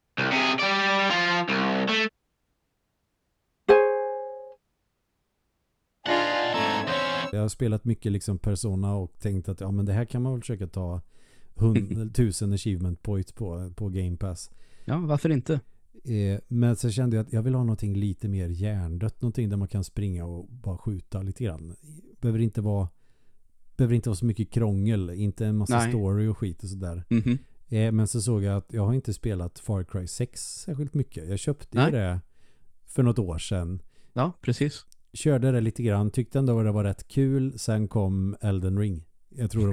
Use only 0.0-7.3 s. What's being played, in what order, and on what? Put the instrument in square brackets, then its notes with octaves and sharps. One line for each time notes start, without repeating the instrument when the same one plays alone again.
[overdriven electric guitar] C2
C3 G#4
G3 D5
F3 F4
C2
A3
[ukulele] G#4 C5 C#5 G#5
[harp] D4 D#4 D5 [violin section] F4 G#4 [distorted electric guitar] D#5 F#5 [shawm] A5
[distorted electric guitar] G#2 A4 [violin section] A3 G#6 [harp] C4 [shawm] A#5
[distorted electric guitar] E2 C#4 [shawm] C5 [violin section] C#5 E6